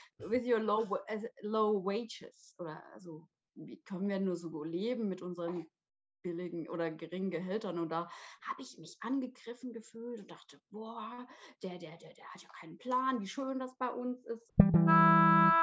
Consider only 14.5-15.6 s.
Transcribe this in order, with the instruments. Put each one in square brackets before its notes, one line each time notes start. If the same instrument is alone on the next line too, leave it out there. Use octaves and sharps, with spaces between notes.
[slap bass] E3 G3
E3 G3
[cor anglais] E4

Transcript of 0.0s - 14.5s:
with your low, uh, low wages? Oder also, wie können wir nur so leben mit unseren billigen oder geringen Gehältern. Und da habe ich mich angegriffen gefühlt und dachte, boah, der, der, der, der hat ja keinen Plan, wie schön das bei uns ist.